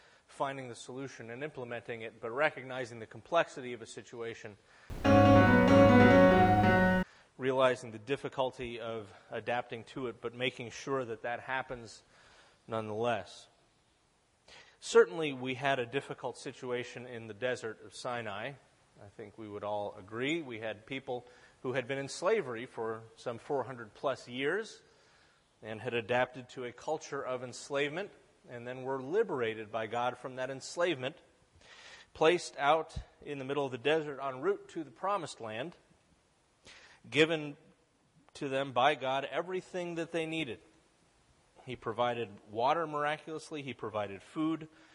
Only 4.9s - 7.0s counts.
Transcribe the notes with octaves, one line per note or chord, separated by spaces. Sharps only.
G#2 C#4
C#4
F#3
B3
G#2 C#4
B3
F#3
C#4
G#2 F#4
F#3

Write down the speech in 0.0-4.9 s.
finding the solution and implementing it, but recognizing the complexity of a situation,